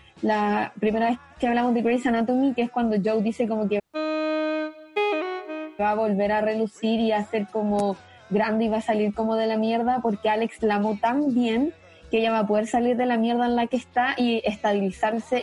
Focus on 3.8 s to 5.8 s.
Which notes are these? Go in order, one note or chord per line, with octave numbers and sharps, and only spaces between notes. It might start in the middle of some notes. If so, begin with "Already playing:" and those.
D#4
G#4
D#4
F#4
D#4